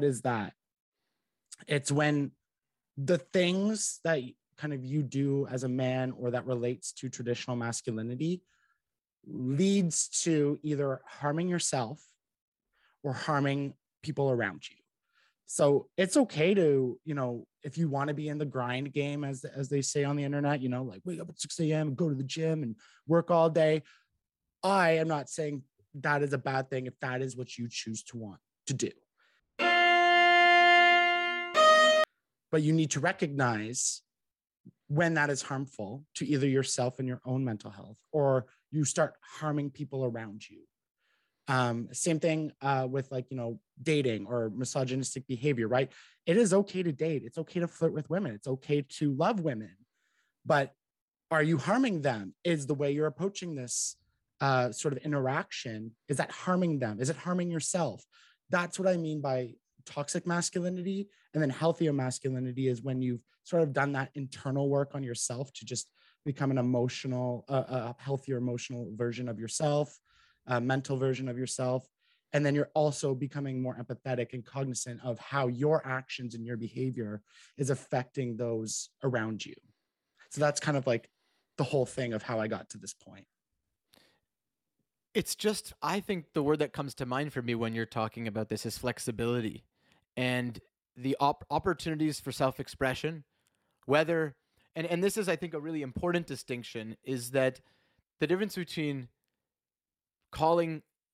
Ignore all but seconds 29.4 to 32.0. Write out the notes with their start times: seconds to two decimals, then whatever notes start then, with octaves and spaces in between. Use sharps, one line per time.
29.59 F4
31.54 D#5